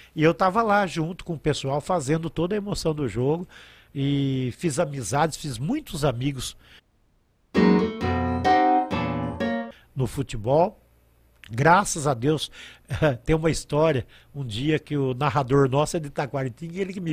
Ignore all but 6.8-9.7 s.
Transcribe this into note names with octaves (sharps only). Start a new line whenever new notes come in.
E2 F#3 G#3 A#3 C#4 D#4
A3
F2 B2
C4 D#4 G4 C5 D#5 F#5
E2 A#2 D4 C#5 A5
A#3 C#5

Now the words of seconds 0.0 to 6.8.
E eu tava lá junto com o pessoal fazendo toda a emoção do jogo e fiz amizades, fiz muitos amigos